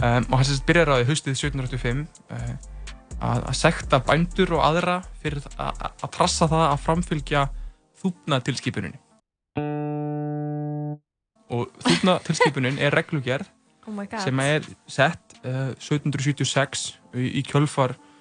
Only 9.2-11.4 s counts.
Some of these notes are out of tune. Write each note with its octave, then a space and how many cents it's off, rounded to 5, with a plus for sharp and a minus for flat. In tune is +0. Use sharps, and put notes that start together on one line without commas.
D3 +20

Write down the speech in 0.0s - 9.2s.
um, og hann sérst byrjar á því haustið 1785 uh, að, að sekta bændur og aðra fyrir að, trassa það að framfylgja þúpnatilskipuninni